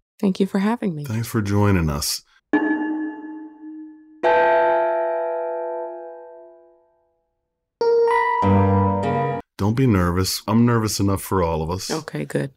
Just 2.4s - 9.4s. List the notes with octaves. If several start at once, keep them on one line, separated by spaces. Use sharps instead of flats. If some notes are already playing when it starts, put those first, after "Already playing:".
D#4
F4 B4 E5 G#5 A5 G6
A#4
A#5 B5
G2 A#3
C#3 A#3